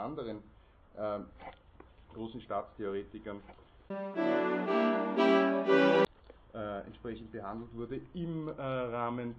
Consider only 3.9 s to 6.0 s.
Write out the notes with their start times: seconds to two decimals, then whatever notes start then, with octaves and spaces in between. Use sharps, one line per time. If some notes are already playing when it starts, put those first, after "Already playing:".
Already playing: G3
4.15 D3 F#3 B3 D4 E4
4.67 G3 A#3 D4 E4 G4
5.16 G3 C#4 E4 G4
5.67 E3 G3 C#4 G4 B4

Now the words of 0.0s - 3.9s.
anderen äh, großen Staatstheoretikern